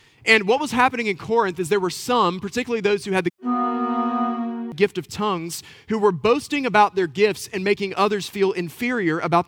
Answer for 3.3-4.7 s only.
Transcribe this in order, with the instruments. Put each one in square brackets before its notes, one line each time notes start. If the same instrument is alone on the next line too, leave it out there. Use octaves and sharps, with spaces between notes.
[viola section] A#3 F#4 [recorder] B3